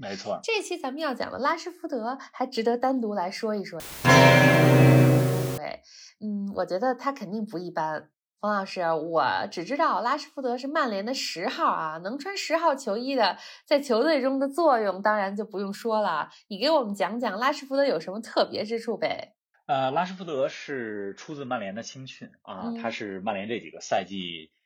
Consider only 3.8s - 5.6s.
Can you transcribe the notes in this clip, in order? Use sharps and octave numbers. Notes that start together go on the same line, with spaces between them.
E2 C3 D#3 F#3 C4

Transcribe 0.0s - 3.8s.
没错，这期咱们要讲的拉什福德还值得单独来说一说。